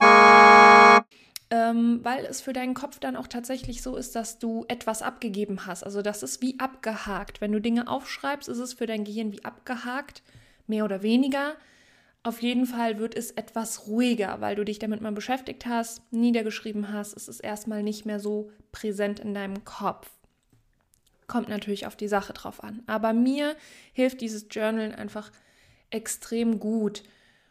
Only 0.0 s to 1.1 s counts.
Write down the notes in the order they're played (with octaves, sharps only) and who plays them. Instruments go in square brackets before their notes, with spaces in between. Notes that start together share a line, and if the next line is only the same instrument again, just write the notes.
[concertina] G#3 A#3 G#5 C#6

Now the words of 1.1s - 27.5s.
ähm, weil es für deinen Kopf dann auch tatsächlich so ist, dass du etwas abgegeben hast. Also das ist wie abgehakt. Wenn du Dinge aufschreibst, ist es für dein Gehirn wie abgehakt, mehr oder weniger. Auf jeden Fall wird es etwas ruhiger, weil du dich damit mal beschäftigt hast, niedergeschrieben hast. Es ist erstmal nicht mehr so präsent in deinem Kopf. Kommt natürlich auf die Sache drauf an. Aber mir hilft dieses Journal einfach extrem gut.